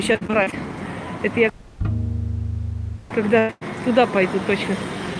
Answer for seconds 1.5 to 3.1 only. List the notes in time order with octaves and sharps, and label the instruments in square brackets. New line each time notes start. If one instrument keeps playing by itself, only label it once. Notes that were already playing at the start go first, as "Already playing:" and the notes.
[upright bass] D#2 G#2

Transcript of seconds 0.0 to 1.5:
сейчас брать? Это я